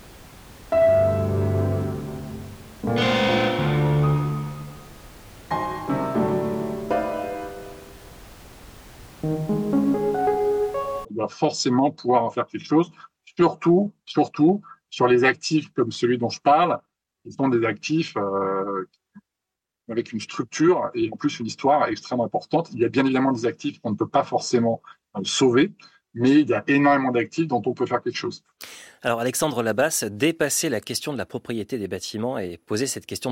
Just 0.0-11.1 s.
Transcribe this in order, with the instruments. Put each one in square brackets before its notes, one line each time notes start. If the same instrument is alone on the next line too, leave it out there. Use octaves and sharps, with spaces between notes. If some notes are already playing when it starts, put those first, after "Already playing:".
[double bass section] D2 G2 C3 [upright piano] E5
[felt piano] C#2 A#2
[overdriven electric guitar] B3 C5
[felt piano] D4 F4
[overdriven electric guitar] D2
[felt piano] D#6
[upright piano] G#1 G#5 C6 A#6
C3 D#3 G3
A2 D3 F#3 G3 A3 D4
D#4 G4 B4 D5 E5 F5
[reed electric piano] D#3
G#3
C#4
G#4
F#5
G#4
C#5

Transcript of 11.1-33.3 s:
On doit forcément pouvoir en faire quelque chose, surtout, surtout sur les actifs comme celui dont je parle, qui sont des actifs euh, avec une structure et en plus une histoire extrêmement importante. Il y a bien évidemment des actifs qu'on ne peut pas forcément euh, sauver, mais il y a énormément d'actifs dont on peut faire quelque chose. Alors Alexandre Labasse, dépasser la question de la propriété des bâtiments et poser cette question